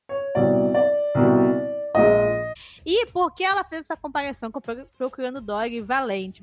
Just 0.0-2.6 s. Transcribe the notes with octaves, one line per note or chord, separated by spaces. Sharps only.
C#5
C2 B2 G3 D5
D5
C2 B2 G3
A#1 G#2 F3 G#3 D#5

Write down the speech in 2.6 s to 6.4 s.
E por que ela fez essa comparação com Procurando Dog Valente?